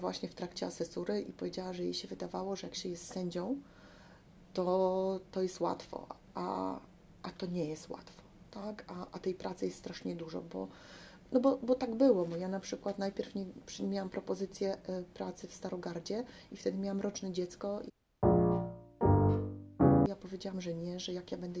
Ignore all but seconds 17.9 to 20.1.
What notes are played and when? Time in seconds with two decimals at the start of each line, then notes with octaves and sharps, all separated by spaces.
18.23 A#1 A#2 G#3
19.01 G1 G2 G3 A#3
19.79 E2 C#3 E3 G3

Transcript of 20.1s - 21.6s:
ja powiedziałam, że nie, że jak ja będę